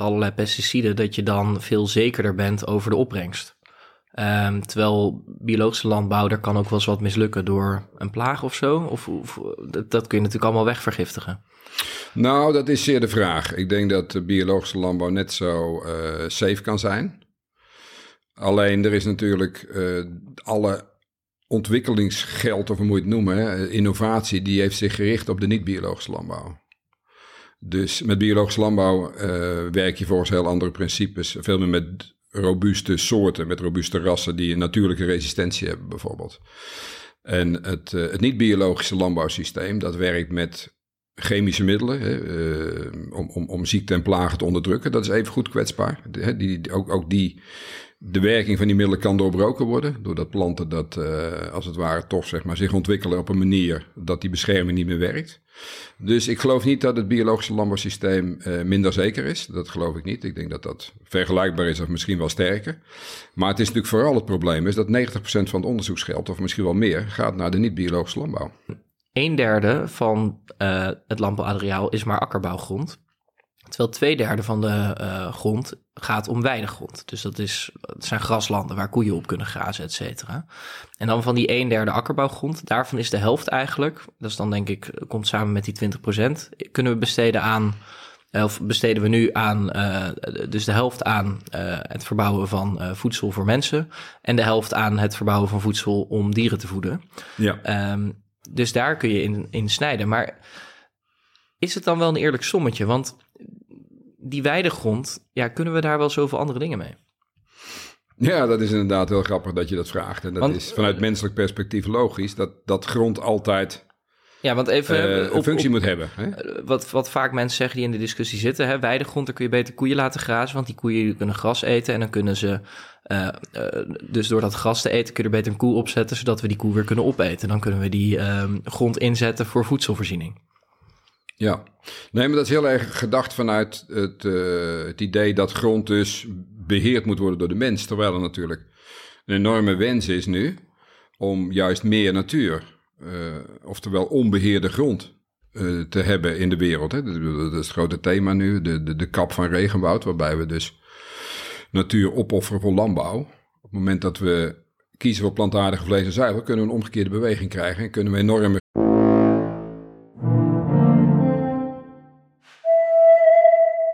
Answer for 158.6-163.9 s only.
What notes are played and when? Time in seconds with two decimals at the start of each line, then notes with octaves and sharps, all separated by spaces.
158.76 A1
160.18 A#2 D3 E3
160.66 F2 D3 F3 A3 A#3
161.19 C4
162.65 E5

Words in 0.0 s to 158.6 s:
allerlei pesticiden, dat je dan veel zekerder bent over de opbrengst. Um, terwijl biologische landbouw, daar kan ook wel eens wat mislukken door een plaag of zo. Of, of dat, dat, kun je natuurlijk allemaal wegvergiftigen. Nou, dat is zeer de vraag. Ik denk dat biologische landbouw net zo uh, safe kan zijn. Alleen er is natuurlijk uh, alle ontwikkelingsgeld, of hoe moet je het noemen, hè, innovatie, die heeft zich gericht op de niet-biologische landbouw. Dus met biologische landbouw uh, werk je volgens heel andere principes. Veel meer met robuuste soorten, met robuuste rassen die een natuurlijke resistentie hebben bijvoorbeeld. En het, uh, het niet-biologische landbouwsysteem, dat werkt met chemische middelen hè, om, om, om ziekte en plagen te onderdrukken. Dat is even goed kwetsbaar. Die, ook, ook die de werking van die middelen kan doorbroken worden. Doordat planten dat, uh, als het ware, toch zeg maar, zich ontwikkelen op een manier dat die bescherming niet meer werkt. Dus ik geloof niet dat het biologische landbouwsysteem uh, minder zeker is. Dat geloof ik niet. Ik denk dat dat vergelijkbaar is of misschien wel sterker. Maar het is natuurlijk vooral het probleem is dat 90% van het onderzoeksgeld, of misschien wel meer, gaat naar de niet-biologische landbouw. Een derde van uh, het landbouwareaal is maar akkerbouwgrond. Terwijl twee derde van de uh, grond gaat om weidegrond. Dus dat, is, dat zijn graslanden waar koeien op kunnen grazen, et cetera. En dan van die een derde akkerbouwgrond, daarvan is de helft eigenlijk, dat is dan denk ik, komt samen met die 20%, kunnen we besteden aan of besteden we nu aan, uh, dus de helft aan uh, het verbouwen van voedsel voor mensen en de helft aan het verbouwen van voedsel om dieren te voeden. Ja. Um, dus daar kun je in, in snijden. Maar is het dan wel een eerlijk sommetje? Want die weidegrond, ja, kunnen we daar wel zoveel andere dingen mee? Ja, dat is inderdaad heel grappig dat je dat vraagt. En dat want, is vanuit menselijk perspectief logisch, dat, dat grond altijd ja, want even uh, een functie moet hebben. Hè? Wat, wat vaak mensen zeggen die in de discussie zitten, hè, weidegrond, daar kun je beter koeien laten grazen, want die koeien kunnen gras eten en dan kunnen ze, uh, uh, dus door dat gras te eten kun je er beter een koe opzetten, zodat we die koe weer kunnen opeten. Dan kunnen we die grond inzetten voor voedselvoorziening. Ja, nee, maar dat is heel erg gedacht vanuit het, het idee dat grond dus beheerd moet worden door de mens, terwijl er natuurlijk een enorme wens is nu om juist meer natuur uh, oftewel onbeheerde grond uh, te hebben in de wereld. Hè. Dat is het grote thema nu, de, de, de kap van regenwoud, waarbij we dus natuur opofferen voor landbouw. Op het moment dat we kiezen voor plantaardige vlees en zuivel, kunnen we een omgekeerde beweging krijgen en kunnen we enorme